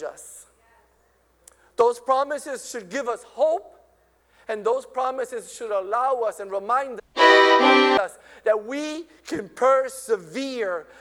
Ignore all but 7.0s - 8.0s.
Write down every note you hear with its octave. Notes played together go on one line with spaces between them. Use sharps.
E4 F#4 G4 B4 D#5
C4 D4 G4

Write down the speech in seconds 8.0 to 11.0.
us that we can persevere